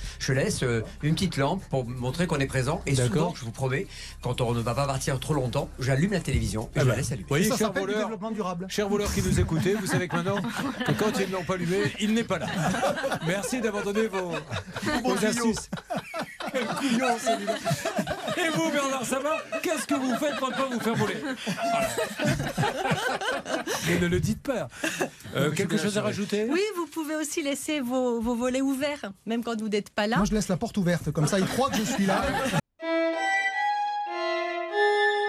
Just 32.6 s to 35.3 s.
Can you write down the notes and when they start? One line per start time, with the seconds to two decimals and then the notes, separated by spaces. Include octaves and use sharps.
32.81 E4
33.16 G5 B6
33.55 G#5
34.09 F4 E5
34.71 G#4 A6